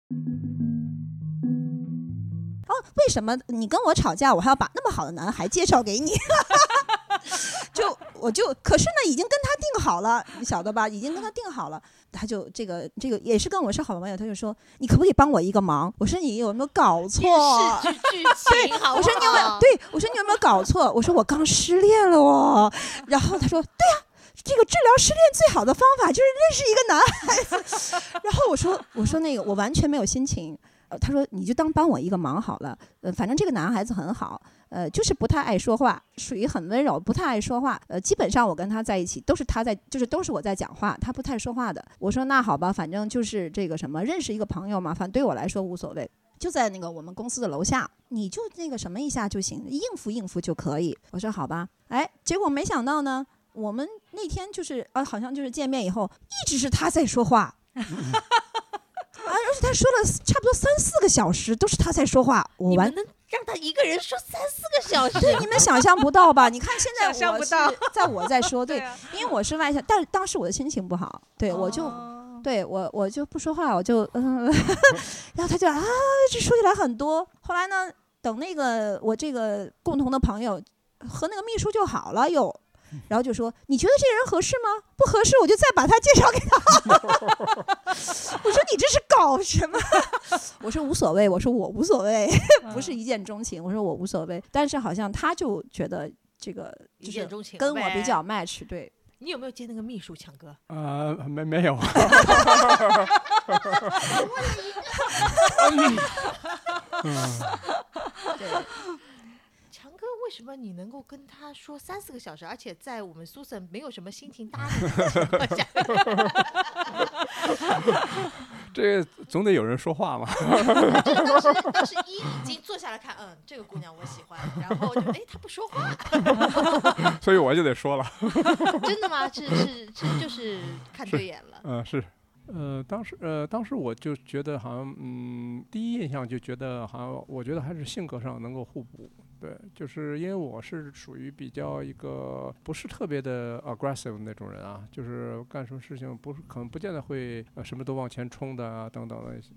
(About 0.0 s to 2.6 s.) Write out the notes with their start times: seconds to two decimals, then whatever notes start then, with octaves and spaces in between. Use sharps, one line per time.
0.11 D#3 B3
0.27 B3
0.33 G#2
0.44 B3
0.55 D#3
0.60 A#3
0.77 G#2
0.99 D#3
1.22 D#3
1.43 E3 B3
1.65 E3
1.88 E3
2.09 G#2
2.32 E3